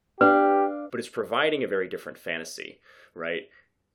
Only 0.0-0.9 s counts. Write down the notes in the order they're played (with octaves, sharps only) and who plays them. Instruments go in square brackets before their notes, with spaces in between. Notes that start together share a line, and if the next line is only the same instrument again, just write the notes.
[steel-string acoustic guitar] D4 F5 [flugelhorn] G4 [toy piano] B4